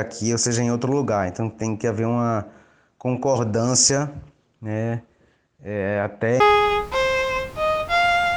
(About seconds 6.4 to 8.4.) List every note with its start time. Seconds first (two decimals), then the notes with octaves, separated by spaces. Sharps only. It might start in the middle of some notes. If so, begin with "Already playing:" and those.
Already playing: G#4
6.92 C5
7.57 D#5
7.89 F5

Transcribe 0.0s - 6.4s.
aqui ou seja em outro lugar. Então tem que haver uma concordância, né, é, até